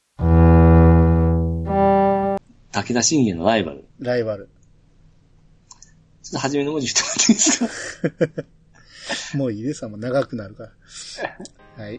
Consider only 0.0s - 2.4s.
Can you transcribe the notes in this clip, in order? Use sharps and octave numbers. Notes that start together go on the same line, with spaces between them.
E2
G3